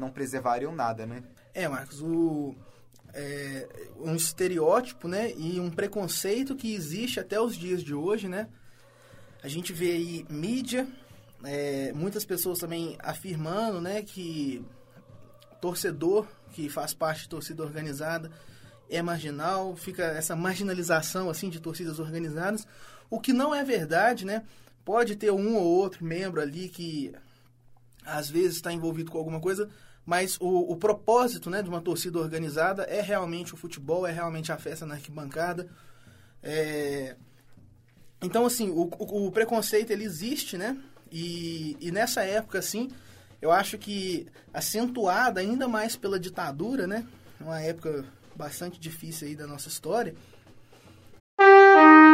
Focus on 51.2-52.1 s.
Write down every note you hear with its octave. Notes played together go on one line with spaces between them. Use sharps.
G4
D#4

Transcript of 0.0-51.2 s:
Não preservariam nada, né? É, Marcos, o, é, um estereótipo, né? E um preconceito que existe até os dias de hoje, né? A gente vê aí mídia, é, muitas pessoas também afirmando, né? Que torcedor que faz parte de torcida organizada é marginal, fica essa marginalização assim de torcidas organizadas, o que não é verdade, né? Pode ter um ou outro membro ali que às vezes está envolvido com alguma coisa, mas o, o, propósito né, de uma torcida organizada é realmente o futebol, é realmente a festa na arquibancada. É... Então, assim, o, o, o, preconceito ele existe, né? E, e nessa época, assim, eu acho que acentuada ainda mais pela ditadura, né? Uma época bastante difícil aí da nossa história,